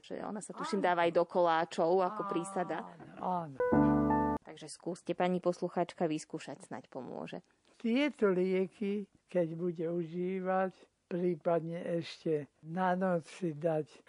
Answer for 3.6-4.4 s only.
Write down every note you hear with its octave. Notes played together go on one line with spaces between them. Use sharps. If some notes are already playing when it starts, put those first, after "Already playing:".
Already playing: B4
D2 D3 B3 D4
A5